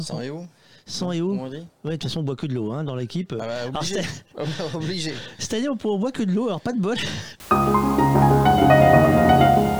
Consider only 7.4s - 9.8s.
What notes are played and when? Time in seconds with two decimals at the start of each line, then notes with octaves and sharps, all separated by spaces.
7.51 C#2 D#6
7.67 G#3
7.74 C6
7.83 C#4
7.98 C#3 A#5
8.15 C#2
8.22 G#5
8.30 G#3
8.45 F1 F#5
8.58 C#3 F5
8.70 D#5
8.78 F1 F5
8.93 D#2 D#5
9.05 F1 D#5
9.17 F5
9.25 C#3 F#5
9.40 C#2 F5
9.57 G#3